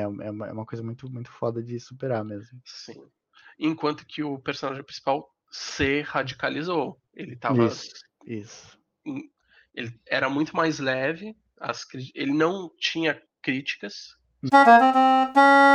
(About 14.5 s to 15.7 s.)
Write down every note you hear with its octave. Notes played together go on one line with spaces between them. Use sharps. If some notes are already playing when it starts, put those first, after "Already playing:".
C#4
A#3
C4
C4
C#4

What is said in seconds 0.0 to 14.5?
É uma, é uma coisa muito muito foda de superar mesmo. Sim. Enquanto que o personagem principal se radicalizou. Ele tava Isso, isso. ele era muito mais leve, as, ele não tinha críticas Uhum.